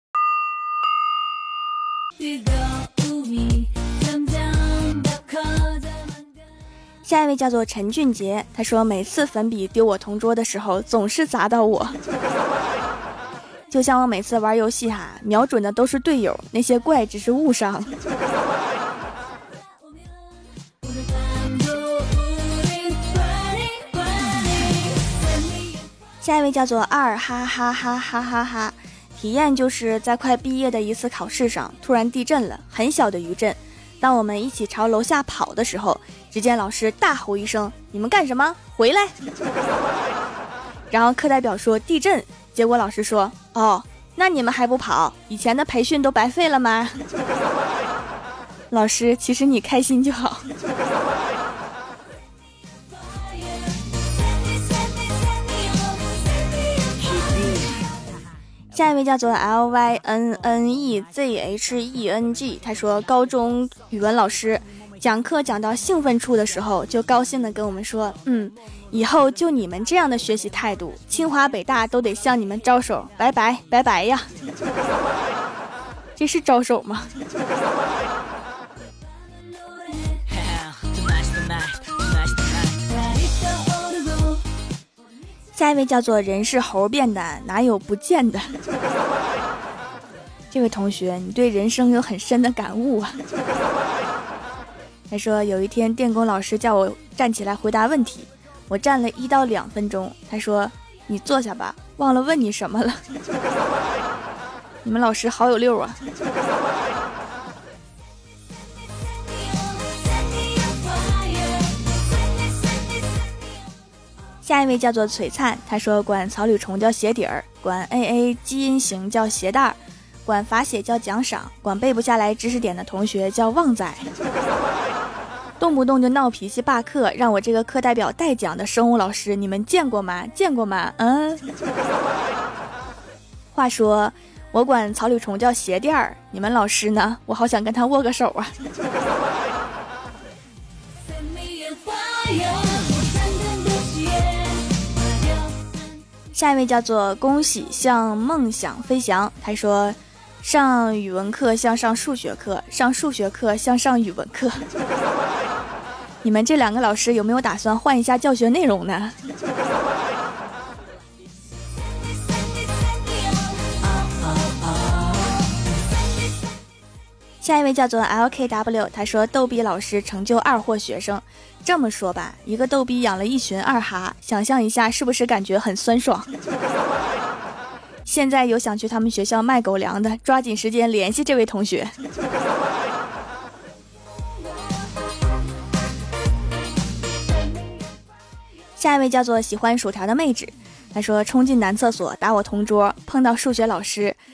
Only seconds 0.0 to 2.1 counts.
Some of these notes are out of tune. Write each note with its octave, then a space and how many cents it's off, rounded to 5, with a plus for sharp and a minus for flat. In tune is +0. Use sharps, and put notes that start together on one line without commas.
D#6 -40
D#6 +25